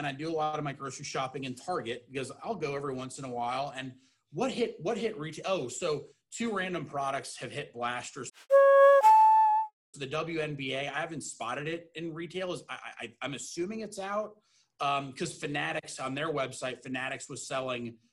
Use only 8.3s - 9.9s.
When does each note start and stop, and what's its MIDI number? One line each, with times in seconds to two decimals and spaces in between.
8.51 9.02 73
9.02 9.60 81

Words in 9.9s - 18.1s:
So the WNBA, I haven't spotted it in retail. Is I, am assuming it's out because um, Fanatics on their website, Fanatics was selling